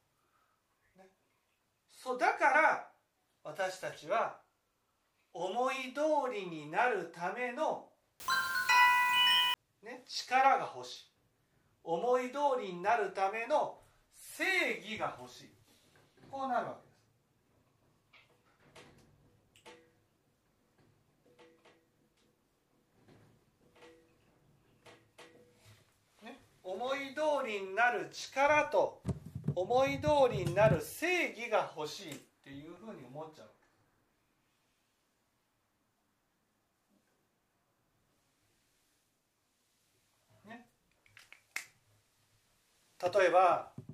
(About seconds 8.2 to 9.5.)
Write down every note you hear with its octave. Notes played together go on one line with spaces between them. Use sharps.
C6 F6 G6
F#6
A5 B5 F6 B6 D#7
D#7 F#7
A#6 G7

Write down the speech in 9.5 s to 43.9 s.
ね、力が欲しい。思い通りになるための正義が欲しい。こうなるわけです、ね、思い通りになる力と思い通りになる正義が欲しいっていうふうに思っちゃう。例えば